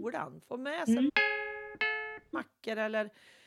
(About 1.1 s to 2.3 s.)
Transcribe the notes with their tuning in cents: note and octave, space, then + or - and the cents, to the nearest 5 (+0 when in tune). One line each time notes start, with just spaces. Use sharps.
G#4 +25 C#5 -25 G#5 +0
A4 -30 F5 +25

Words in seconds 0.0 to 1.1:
skolan. Få med sig Mm.